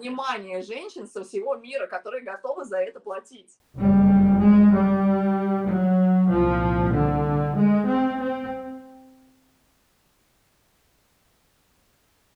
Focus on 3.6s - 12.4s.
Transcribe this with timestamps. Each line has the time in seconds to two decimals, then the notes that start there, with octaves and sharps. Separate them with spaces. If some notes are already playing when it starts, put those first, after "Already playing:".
3.76 F#1 F2 C#3 G3
4.40 G#3
4.71 G3
5.66 F#3
6.28 C2 A#2 F3
6.92 D3
7.56 G#3
7.88 C4
8.18 C4